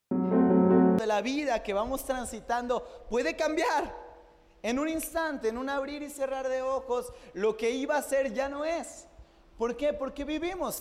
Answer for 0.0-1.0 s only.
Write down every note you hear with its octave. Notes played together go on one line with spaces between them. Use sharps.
F#3
A3 C4 F#4
F#3
A3 C4 F#4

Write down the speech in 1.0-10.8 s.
de la vida que vamos transitando puede cambiar. En un instante, en un abrir y cerrar de ojos, lo que iba a ser ya no es. ¿Por qué? Porque vivimos